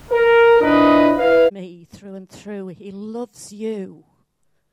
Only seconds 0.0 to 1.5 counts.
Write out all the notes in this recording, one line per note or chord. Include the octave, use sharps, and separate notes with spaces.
A#4
A#2 F3 D4 E4 B4 D#5
E4 B4 F5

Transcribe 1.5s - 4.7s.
me through and through. He loves you